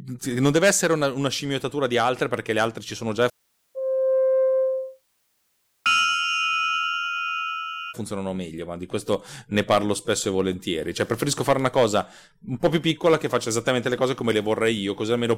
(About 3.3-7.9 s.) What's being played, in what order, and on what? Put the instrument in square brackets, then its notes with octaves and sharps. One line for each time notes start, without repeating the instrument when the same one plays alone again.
[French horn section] C5
[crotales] E6 F6 D#7 F7 F#7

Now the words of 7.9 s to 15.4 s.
funzionano meglio, ma di questo ne parlo spesso e volentieri. Cioè, preferisco fare una cosa un po' più piccola che faccia esattamente le cose come le vorrei io, così almeno